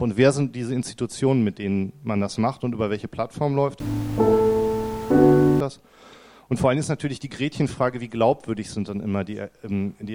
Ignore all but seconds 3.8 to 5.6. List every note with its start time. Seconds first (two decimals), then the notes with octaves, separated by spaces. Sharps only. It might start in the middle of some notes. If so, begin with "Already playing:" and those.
Already playing: A2 E3 B3 D4
4.18 A3 E4 A4
5.10 D3 B3 F#4